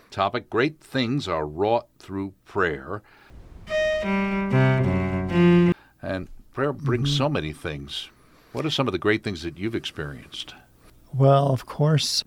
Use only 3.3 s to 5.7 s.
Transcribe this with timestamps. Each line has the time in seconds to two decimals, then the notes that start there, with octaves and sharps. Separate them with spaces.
3.69 D#5
4.06 G3
4.51 C3
4.84 F#2
5.30 F3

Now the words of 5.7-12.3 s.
And prayer brings Mm-hmm. so many things. What are some of the great things that you've experienced? Well, of course,